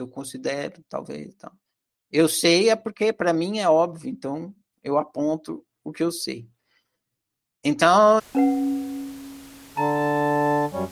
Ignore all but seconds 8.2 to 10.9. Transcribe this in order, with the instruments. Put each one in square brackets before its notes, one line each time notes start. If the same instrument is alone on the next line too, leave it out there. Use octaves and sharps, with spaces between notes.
[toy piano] C#4 B4 F#5
[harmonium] D3 A5 [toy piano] A#5
[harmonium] F#2 G3 C#4